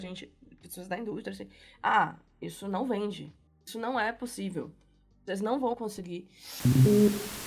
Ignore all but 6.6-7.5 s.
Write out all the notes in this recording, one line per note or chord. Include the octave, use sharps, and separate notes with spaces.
B2
C3
G#3